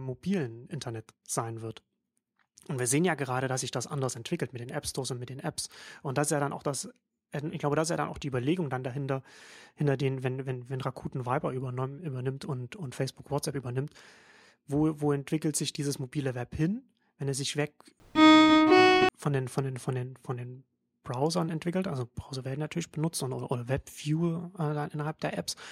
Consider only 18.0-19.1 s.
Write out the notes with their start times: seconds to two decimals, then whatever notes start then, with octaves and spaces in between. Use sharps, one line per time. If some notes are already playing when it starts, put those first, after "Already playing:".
18.17 D#4
18.70 F#4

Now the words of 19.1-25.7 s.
von den, von den, von den, von den Browsern entwickelt, also Browser werden natürlich benutzt oder, oder Webview äh, innerhalb der Apps,